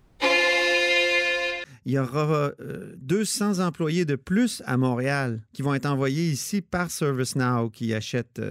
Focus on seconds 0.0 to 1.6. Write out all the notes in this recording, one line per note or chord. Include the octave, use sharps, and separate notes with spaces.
F4 C5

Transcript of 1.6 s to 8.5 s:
y aura 200 employés de plus à Montréal qui vont être envoyés ici par ServiceNow qui achète